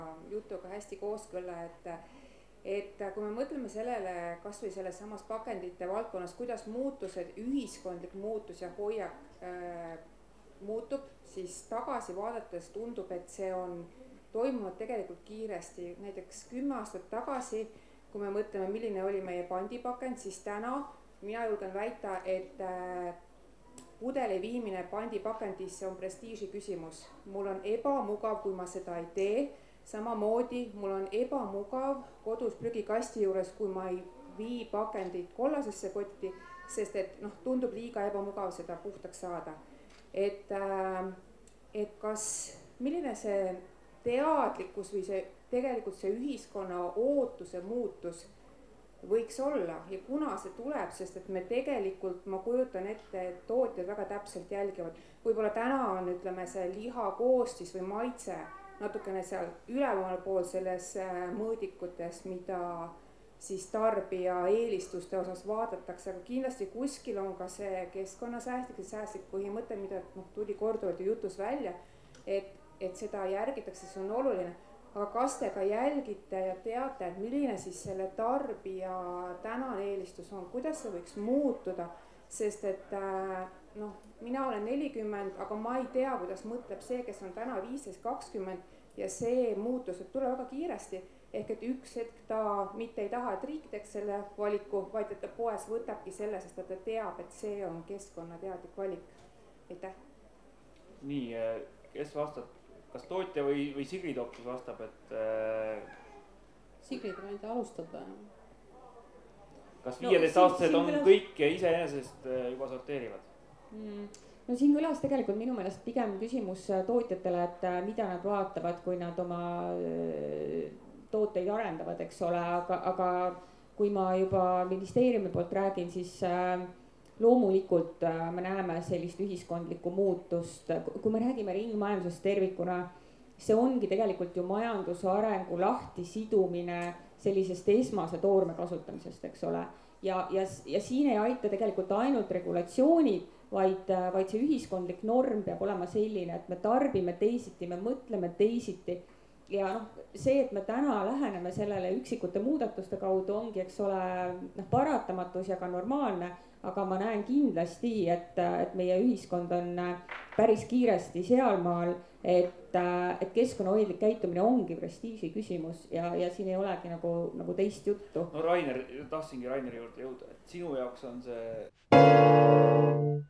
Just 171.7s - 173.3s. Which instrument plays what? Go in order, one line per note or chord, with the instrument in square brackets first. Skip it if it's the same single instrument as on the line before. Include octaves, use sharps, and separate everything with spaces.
[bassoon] A#2 [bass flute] D3 [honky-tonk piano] C#4 B4 [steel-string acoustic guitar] F5